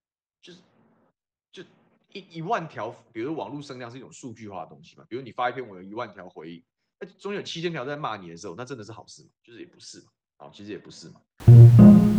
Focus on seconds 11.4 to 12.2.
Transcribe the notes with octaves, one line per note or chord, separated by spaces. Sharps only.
A#2
F3 G#3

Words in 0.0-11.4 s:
就是就一一万条，比如网络声量是一种数据化的东西嘛，比如你发一篇文有一万条回应。那，总有七千条在骂你的时候，那真的是好事吗？就是也不是嘛，啊，其实也不是嘛。